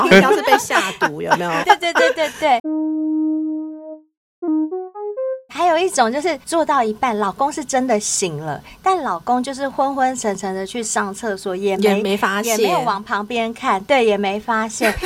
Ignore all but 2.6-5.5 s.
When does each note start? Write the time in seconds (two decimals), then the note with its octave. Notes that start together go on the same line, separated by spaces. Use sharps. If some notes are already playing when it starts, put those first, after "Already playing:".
2.64 D#4
4.42 F4
4.48 D#4
4.71 F#4
4.94 G#4
5.17 C5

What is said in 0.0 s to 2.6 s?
像是被下毒，有没有？对对对对对。